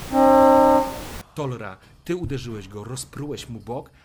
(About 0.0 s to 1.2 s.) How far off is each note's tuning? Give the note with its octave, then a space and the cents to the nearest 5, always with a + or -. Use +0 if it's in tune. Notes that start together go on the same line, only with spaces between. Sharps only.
C4 +40 D#4 -45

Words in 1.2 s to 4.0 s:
Tolra, ty uderzyłeś go, rozprułeś mu bok,